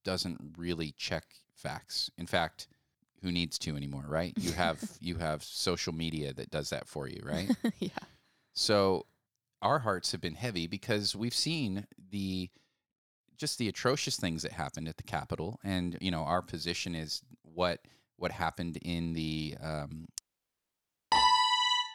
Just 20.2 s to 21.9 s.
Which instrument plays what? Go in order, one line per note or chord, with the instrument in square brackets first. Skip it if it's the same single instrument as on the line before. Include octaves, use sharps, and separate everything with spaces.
[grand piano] A5 [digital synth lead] B5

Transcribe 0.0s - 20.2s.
doesn't really check facts. In fact, who needs to anymore, right? You have you have social media that does that for you, right? yeah. So our hearts have been heavy because we've seen the just the atrocious things that happened at the Capitol, and you know our position is what what happened in the um,